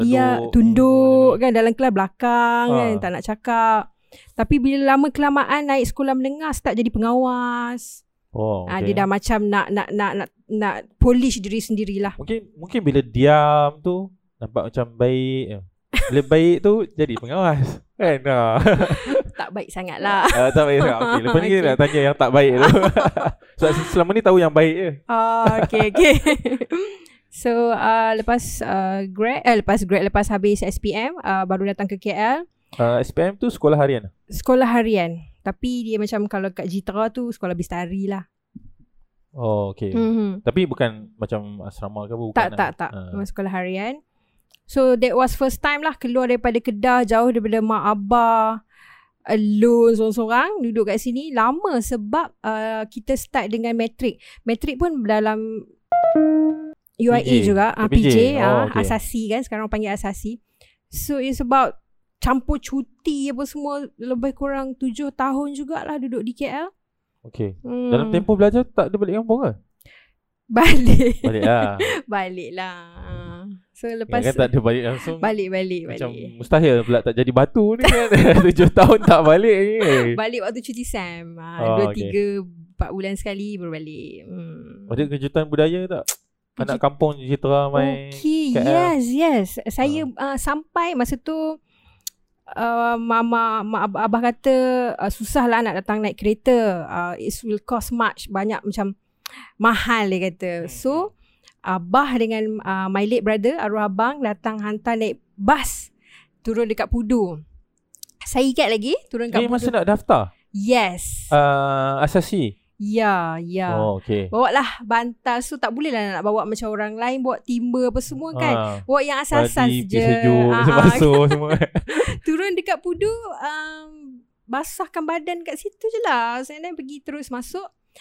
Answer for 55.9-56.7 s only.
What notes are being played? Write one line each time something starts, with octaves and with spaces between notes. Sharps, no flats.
F5
E5
D#4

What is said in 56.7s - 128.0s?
UIA PJ. juga. Uh, PJ. PJ, Oh, ah, okay. asasi kan. Sekarang orang panggil asasi. So, it's about campur cuti apa semua. Lebih kurang tujuh tahun jugalah duduk di KL. Okay. Hmm. Dalam tempoh belajar tak ada balik kampung ke? Balik. Balik lah. Balik lah. Ah. So, Lepas lepas... kan tak ada balik langsung. Balik, balik, Macam balik. mustahil pula tak jadi batu ni kan. Tujuh tahun tak balik ni. Balik waktu cuti SAM. Oh, Ha, dua, okay. tiga, empat bulan sekali baru balik. Hmm. Ada kejutan budaya tak? Anak kampung Citra main Okay, KL. yes, yes. Saya uh, sampai masa tu uh, mama mak abah, abah kata uh, susah lah nak datang naik kereta. Uh, it will cost much, banyak macam mahal dia kata. Hmm. So abah dengan uh, my late brother arwah abang datang hantar naik bas turun dekat Pudu. Saya ingat lagi turun dekat Ni masa Pudu. nak daftar? Yes. Uh, asasi? Ya, ya. Oh, okay. Bawa lah bantal So tak boleh lah nak bawa macam orang lain Bawa timba apa semua kan Ah, Bawa yang asas-asas je sejuk, Ah, masa ah. basuh semua. Turun dekat pudu um, Basahkan badan kat situ je lah And then pergi terus masuk